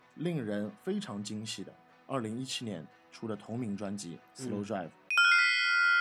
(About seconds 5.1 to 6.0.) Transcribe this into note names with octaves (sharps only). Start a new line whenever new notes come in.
D#7
F6
F#6
C7
B6